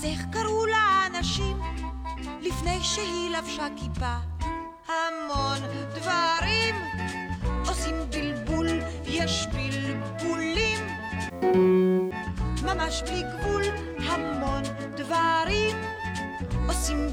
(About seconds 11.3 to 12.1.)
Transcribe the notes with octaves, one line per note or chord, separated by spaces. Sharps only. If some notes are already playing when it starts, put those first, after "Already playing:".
Already playing: F2
F#4 A#4
F#3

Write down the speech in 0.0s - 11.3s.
איך קראו לאנשים לפני שהיא לבשה כיפה? המון דברים עושים בלבול, יש בלבולים